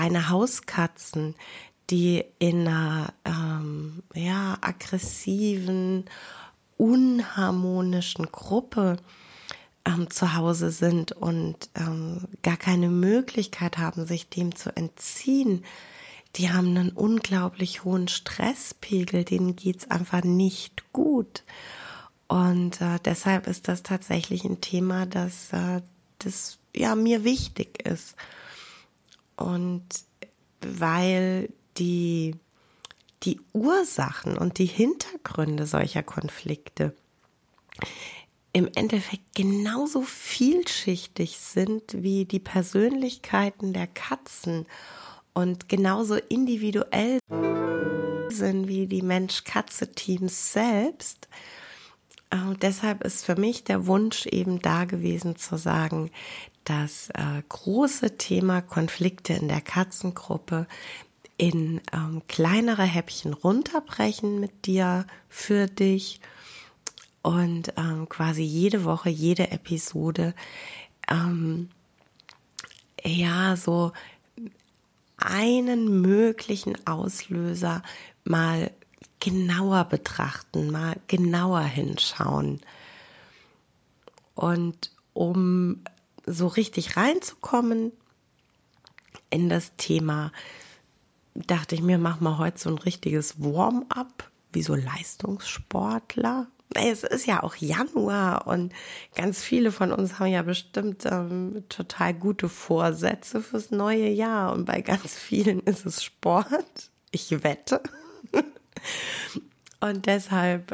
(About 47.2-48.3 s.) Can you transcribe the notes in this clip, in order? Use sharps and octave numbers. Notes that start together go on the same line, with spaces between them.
A2 E3
G4
A4
C5
B4
G2 D#3